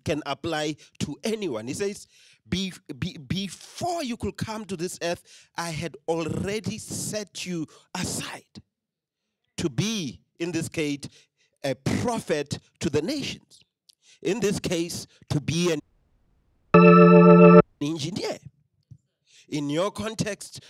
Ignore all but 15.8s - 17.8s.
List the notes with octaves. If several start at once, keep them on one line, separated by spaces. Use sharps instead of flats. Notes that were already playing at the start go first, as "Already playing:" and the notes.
F3 A4 D5 E6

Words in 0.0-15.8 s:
can apply to anyone. He says, be, be, Before you could come to this earth, I had already set you aside to be, in this case, a prophet to the nations. In this case, to be an